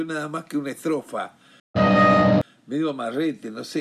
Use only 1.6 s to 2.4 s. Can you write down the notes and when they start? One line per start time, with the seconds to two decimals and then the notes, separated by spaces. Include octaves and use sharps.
1.76 B1 G2 D#5